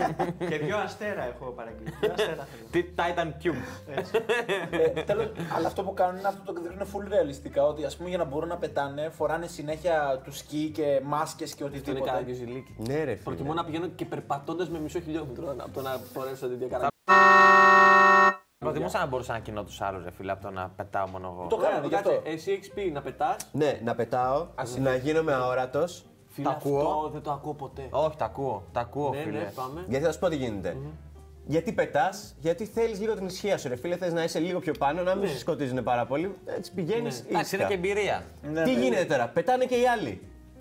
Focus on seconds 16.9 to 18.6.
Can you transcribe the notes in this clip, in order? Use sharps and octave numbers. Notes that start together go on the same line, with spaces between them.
G3 F#4 E6